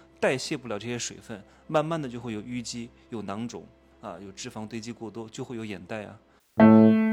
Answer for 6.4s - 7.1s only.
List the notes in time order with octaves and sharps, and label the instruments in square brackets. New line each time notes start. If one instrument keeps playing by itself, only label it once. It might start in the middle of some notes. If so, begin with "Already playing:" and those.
[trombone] A2 [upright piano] A3